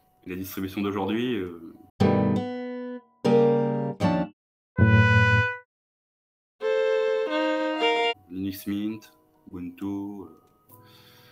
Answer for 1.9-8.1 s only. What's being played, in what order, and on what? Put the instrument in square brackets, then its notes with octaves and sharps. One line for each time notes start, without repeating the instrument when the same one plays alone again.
[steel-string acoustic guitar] G2 B2 D#3 G3 A3
B3
C#3 G3 A#3 A#4
D#2 F3 C#4 D4 A5
[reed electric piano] F#2 A2 [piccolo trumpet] B4
[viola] A4 C5
D#4 C5
A#4 F5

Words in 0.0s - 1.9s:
Les distributions d'aujourd'hui, euh,